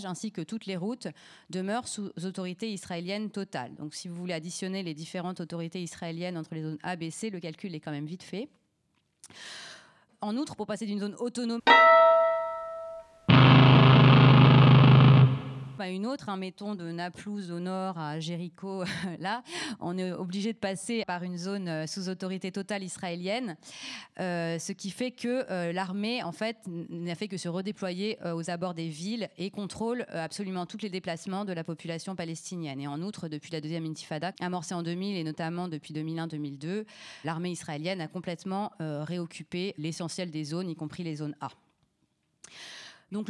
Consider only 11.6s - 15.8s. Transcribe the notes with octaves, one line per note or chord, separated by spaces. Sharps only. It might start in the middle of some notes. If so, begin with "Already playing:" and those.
E5 A#5
D#2 C3